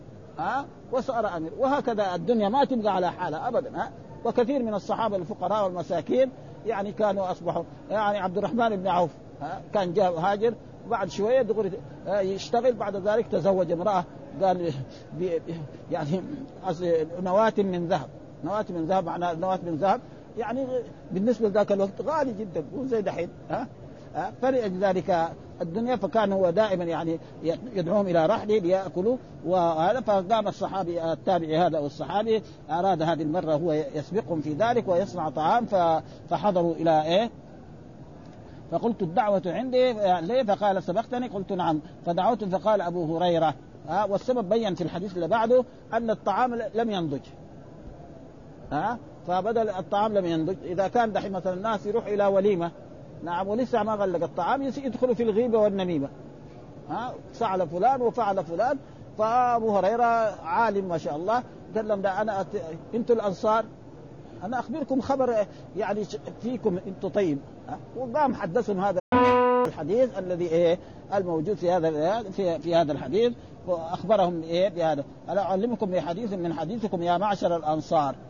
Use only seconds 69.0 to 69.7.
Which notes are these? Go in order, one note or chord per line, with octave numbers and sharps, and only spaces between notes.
B3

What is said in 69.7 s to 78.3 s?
الحديث الذي إيه الموجود في هذا في, في هذا الحديث وأخبرهم إيه بهذا. ألا أعلمكم بحديث من حديثكم يا معشر الأنصار.